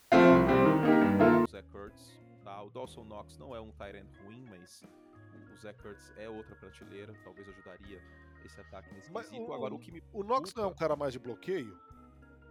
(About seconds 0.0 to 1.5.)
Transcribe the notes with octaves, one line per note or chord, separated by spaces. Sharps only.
F3 A3 C4 F4
C2
C3 G3 C4 G4
D#3
A#3 D#4 G4
G2
D#3 A#3 F4 A4